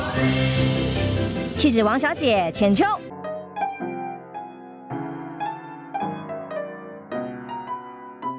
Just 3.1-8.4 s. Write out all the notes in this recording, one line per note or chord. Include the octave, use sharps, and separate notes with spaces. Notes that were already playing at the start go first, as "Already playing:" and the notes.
Already playing: F#1 F#2 D3
D#5
G#5
G5
C2 C3 F3
G#5
D2 C#3 E3
G#5
A5
G5
G#1 F#2 D#3 G#5
E5
D#5
D5
C#2 B2 D#5
A#5
B5
C3 B5